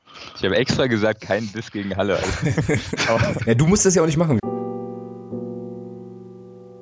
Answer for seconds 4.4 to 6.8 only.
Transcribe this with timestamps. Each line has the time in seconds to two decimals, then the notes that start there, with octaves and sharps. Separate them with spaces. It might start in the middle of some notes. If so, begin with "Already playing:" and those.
4.43 A#2 F#3 B3 G4
5.31 A#2 F#3 B3